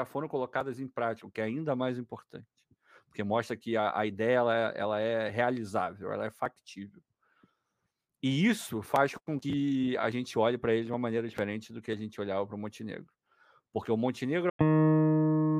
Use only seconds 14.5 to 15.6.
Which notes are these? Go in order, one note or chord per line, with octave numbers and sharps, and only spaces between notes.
D#3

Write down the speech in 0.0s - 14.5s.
foram colocadas em prática, o que é ainda mais importante, porque mostra que a, a ideia ela é, ela é realizável, ela é factível. E isso faz com que a gente olhe para ele de uma maneira diferente do que a gente olhava para o Montenegro. Porque o Montenegro